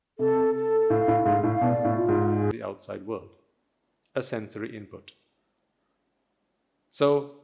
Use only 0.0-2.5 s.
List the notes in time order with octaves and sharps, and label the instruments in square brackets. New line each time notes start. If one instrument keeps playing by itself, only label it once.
[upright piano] C3 [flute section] A4
[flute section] A4
[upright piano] A2 [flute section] F5
[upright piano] A2
[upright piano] G#2 [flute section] F5
[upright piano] A2
[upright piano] B2 [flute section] D5
[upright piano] A2
[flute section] F4
[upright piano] G#2
[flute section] G#4